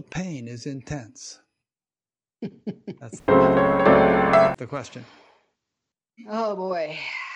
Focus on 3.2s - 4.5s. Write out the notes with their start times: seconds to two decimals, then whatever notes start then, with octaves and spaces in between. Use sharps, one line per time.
3.28 C#2 C#3 F#3 A3 C4 C5
3.57 C#5
3.80 C#5
3.86 C#2 C#3 F#3 A3 C4 D5
4.33 E5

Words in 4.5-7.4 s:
the question. Oh boy.